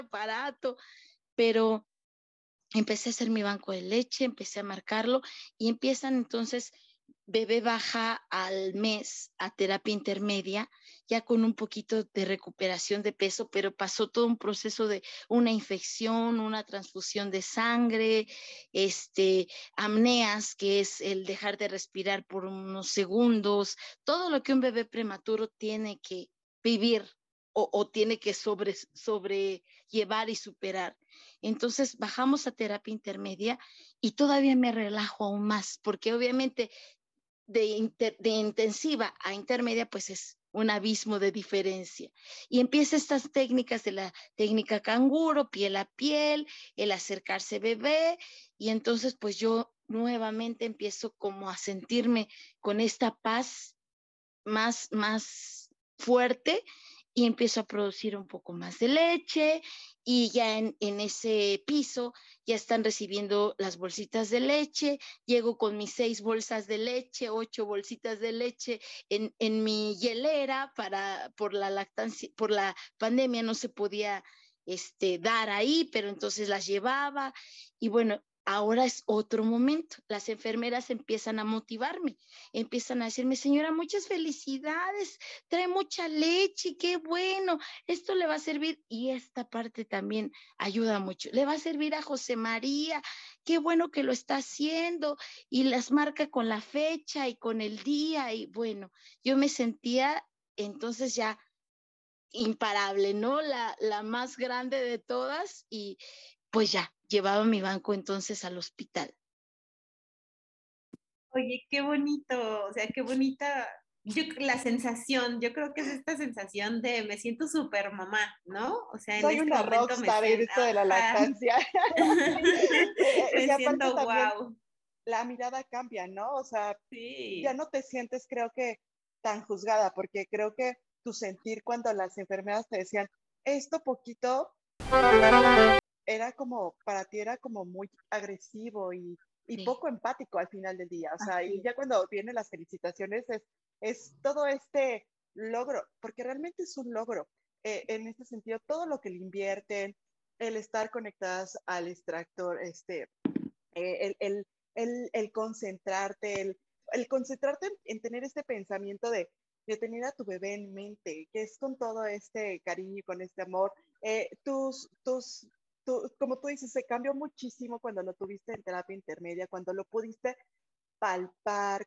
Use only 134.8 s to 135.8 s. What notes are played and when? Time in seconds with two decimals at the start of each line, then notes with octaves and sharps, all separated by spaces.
134.91 C4 G4 C5 G5
135.01 B3
135.11 A3
135.21 A3
135.30 B3
135.43 B3
135.56 A3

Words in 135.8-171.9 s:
era como, para ti era como muy agresivo y, y poco empático al final del día. O sea, y ya cuando vienen las felicitaciones es, es todo este logro, porque realmente es un logro. Eh, en este sentido, todo lo que le invierten, el estar conectadas al extractor, este, eh, el, el, el, el, concentrarte, el, el concentrarte en, tener este pensamiento de, de, tener a tu bebé en mente, que es con todo este cariño y con este amor. Eh, tus, tus como tú dices, se cambió muchísimo cuando lo tuviste en terapia intermedia, cuando lo pudiste palpar,